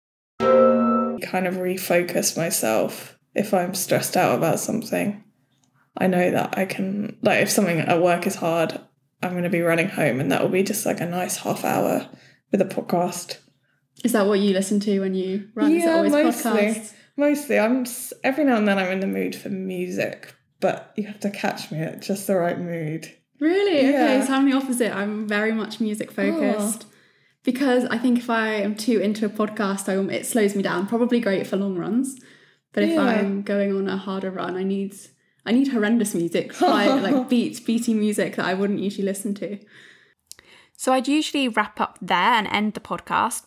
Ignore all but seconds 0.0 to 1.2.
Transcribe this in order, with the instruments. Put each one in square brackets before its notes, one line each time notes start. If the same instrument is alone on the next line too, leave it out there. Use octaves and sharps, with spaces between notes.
[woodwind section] B2 E6 [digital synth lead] A#3 [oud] G4 C5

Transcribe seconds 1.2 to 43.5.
kind of refocus myself if I'm stressed out about something. I know that I can, like, if something at work is hard, I'm going to be running home and that will be just like a nice half hour with a podcast. Is that what you listen to when you run? Yeah, mostly. Podcasts? Mostly. I'm every now and then I'm in the mood for music, but you have to catch me at just the right mood. Really? Yeah. Okay, so I'm the opposite. I'm very much music oh. focused. Oh. Because I think if I am too into a podcast, I, it slows me down. Probably great for long runs, but if yeah. I'm going on a harder run, I need I need horrendous music, like, like beat beaty music that I wouldn't usually listen to. So I'd usually wrap up there and end the podcast,